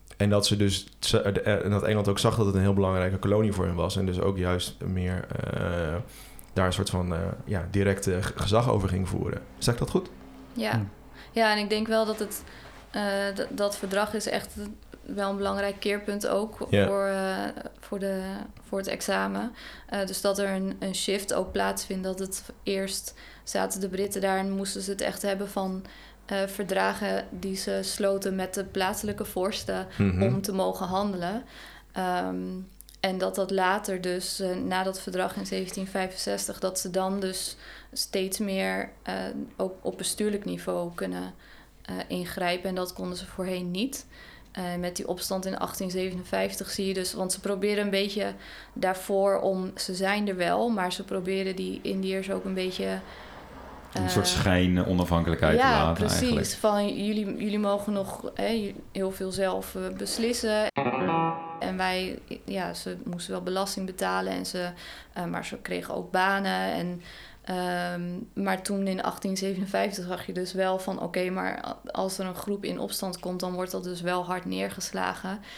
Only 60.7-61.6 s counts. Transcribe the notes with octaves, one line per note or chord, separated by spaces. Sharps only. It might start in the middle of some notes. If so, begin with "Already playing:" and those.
C#3
B2
C3
F#2
E3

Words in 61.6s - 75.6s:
En wij, ja, ze moesten wel belasting betalen. En ze, maar ze kregen ook banen. En, ehm, maar toen in 1857 zag je dus wel van... oké, maar als er een groep in opstand komt... dan wordt dat dus wel hard neergeslagen.